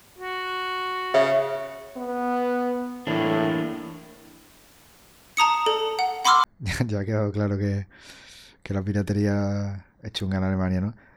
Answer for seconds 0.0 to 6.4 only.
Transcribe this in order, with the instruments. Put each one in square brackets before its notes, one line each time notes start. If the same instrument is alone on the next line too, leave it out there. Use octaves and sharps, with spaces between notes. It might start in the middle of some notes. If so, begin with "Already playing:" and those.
[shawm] F#4
[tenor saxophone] C#3 [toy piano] E5
[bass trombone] B3
[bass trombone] A2 [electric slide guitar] E3 A#3 D4
[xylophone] A5 A#5 D#6 C#7
A4
F#5
F#5 B5 C6 D6 E6 F6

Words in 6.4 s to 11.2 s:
ya, ha quedado claro que, que la piratería es chunga en Alemania, ¿no?